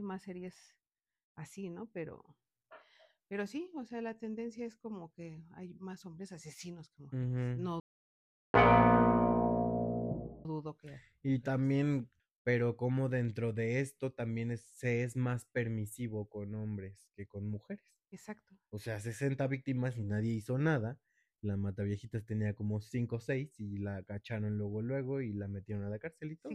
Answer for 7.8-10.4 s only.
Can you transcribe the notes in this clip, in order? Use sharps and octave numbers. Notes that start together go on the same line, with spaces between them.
A#1 A#2 B3 F#5 G5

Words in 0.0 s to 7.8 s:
más series así, ¿no? Pero, pero sí, o sea, la tendencia es como que hay más hombres asesinos que mujeres. No